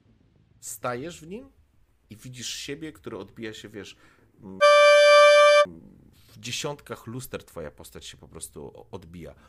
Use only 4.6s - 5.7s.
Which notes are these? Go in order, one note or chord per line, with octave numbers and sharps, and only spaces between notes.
D5 D6 G6